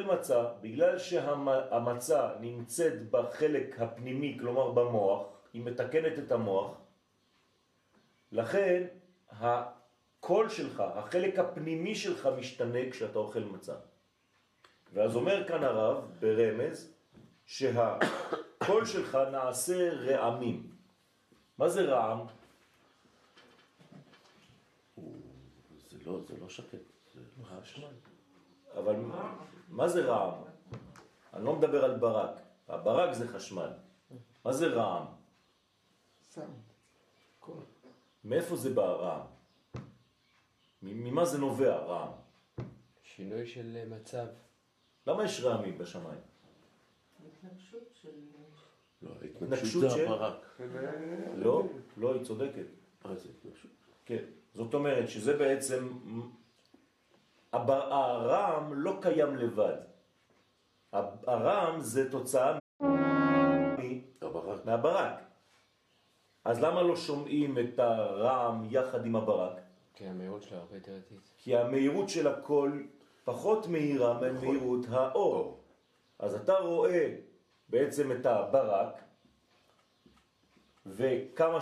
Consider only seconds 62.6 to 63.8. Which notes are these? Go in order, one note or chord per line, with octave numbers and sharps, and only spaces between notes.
F2 D#3 C#4